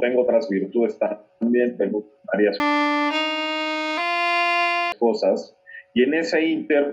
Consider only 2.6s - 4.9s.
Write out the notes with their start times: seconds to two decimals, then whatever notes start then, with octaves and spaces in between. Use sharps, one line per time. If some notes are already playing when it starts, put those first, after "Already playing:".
Already playing: D4
3.12 D#4
3.98 F4